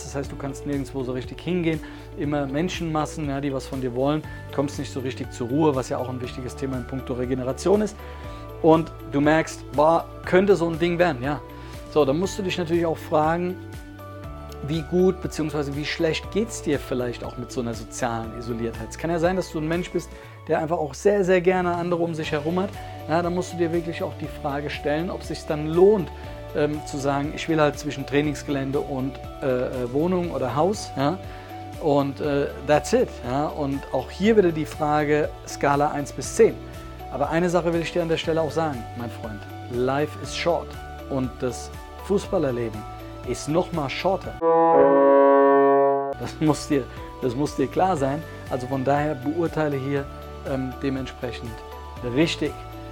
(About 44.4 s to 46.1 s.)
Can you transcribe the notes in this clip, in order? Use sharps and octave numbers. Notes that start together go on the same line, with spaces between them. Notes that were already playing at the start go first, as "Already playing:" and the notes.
Already playing: E3
C#3